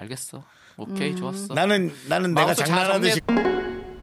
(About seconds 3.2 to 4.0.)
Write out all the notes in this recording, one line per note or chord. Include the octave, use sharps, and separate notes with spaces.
A#3
G#4
F#4